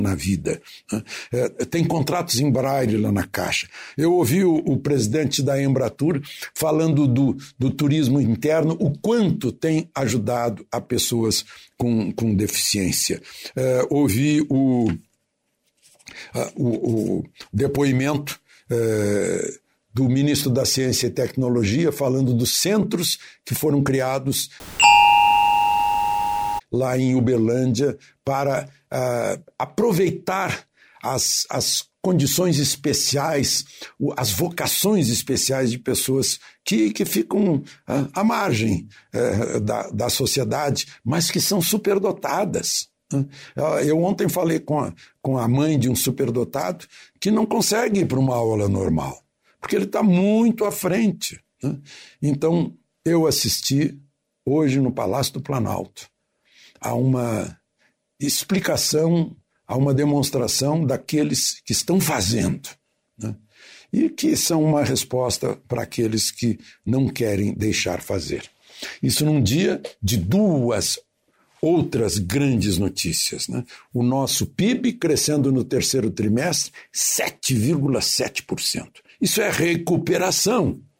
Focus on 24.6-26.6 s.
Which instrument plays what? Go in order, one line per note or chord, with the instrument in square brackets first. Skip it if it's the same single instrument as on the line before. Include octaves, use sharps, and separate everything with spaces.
[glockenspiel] G#5 A#5 E7 F7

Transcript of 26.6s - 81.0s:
lá em Uberlândia para uh, aproveitar as, as condições especiais, as vocações especiais de pessoas que, que ficam uh, à margem uh, da, da sociedade, mas que são superdotadas. Eu ontem falei com a, com a mãe de um superdotado que não consegue ir para uma aula normal, porque ele está muito à frente. Né? Então, eu assisti hoje no Palácio do Planalto a uma explicação, a uma demonstração daqueles que estão fazendo. Né? E que são uma resposta para aqueles que não querem deixar fazer. Isso num dia de duas outras grandes notícias. Né? O nosso PIB crescendo no terceiro trimestre 7,7%. Isso é recuperação.